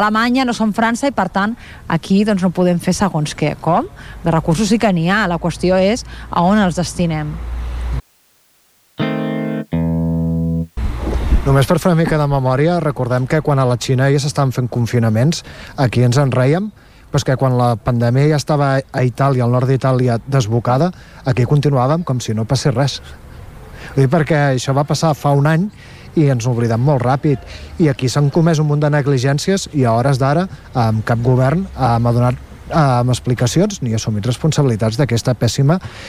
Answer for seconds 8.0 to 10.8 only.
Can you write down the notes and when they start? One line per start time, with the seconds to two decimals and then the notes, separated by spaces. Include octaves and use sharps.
9.00 D#3 A3 C4
9.73 E2